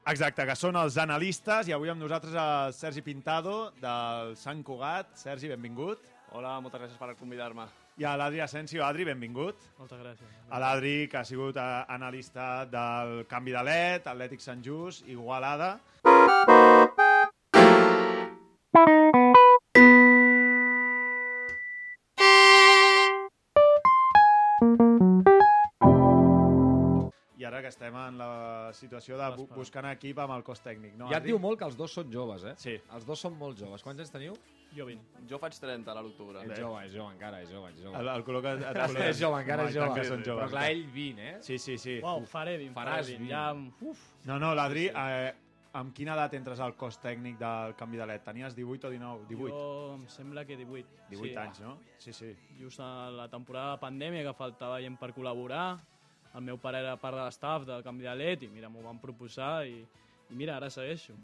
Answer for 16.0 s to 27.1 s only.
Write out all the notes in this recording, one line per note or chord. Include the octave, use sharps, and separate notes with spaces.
C#4 F4 G#4 A#4 B4
G4 F#5 F6
A#3 D#4 F#4 B4 C5
G#4 G5
F3 F#3 A3 A#3 E4 G4
E4
D#4
B3
B4
B3 B6
G4 C6
D5
C6
G#5
A#3
A#3
F#3
G4
G#5
F1 F2 C3 D5 G5 B5